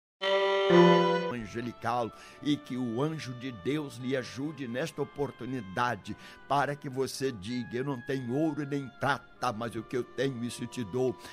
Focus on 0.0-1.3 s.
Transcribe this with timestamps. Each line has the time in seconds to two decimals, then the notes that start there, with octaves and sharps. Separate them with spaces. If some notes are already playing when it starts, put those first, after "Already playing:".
0.22 G3
0.70 F3 F4 B4 A6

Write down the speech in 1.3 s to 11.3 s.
angelical e que o anjo de Deus lhe ajude nesta oportunidade para que você diga: Eu não tenho ouro nem prata prata, mas o que eu tenho, isso te dou.